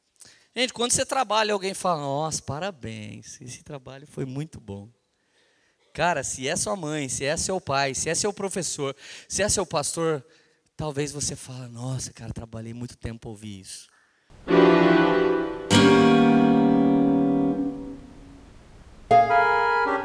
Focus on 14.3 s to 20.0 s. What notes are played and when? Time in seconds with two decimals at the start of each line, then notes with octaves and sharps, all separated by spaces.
14.47 E3 F3 D4 F#4 G4 B4
15.71 D#3 G3 A#3 B3 C#4
19.11 G#4 F5
19.30 A#4 G#5 B5
19.86 C#4 D4 G4